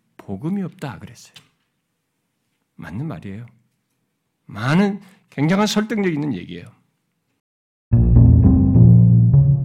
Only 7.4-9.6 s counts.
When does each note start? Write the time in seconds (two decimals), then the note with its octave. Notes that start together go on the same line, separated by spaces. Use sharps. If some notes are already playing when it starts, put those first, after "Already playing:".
7.93 A#1 A#2
8.16 E2 A#2 A3 C4
8.43 F#1 G3 C4
8.74 A#2 F3
9.33 C#3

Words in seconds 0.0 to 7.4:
복음이 없다 그랬어요. 맞는 말이에요. 많은 굉장한 설득력 있는 얘기예요.